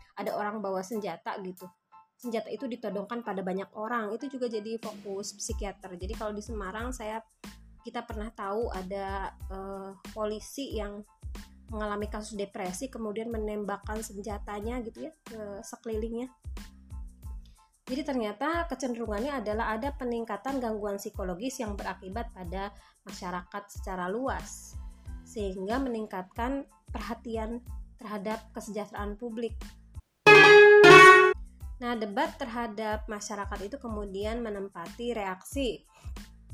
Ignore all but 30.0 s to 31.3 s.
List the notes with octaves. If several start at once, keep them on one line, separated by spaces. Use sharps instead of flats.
G#4
G4
G#4
F4
F#4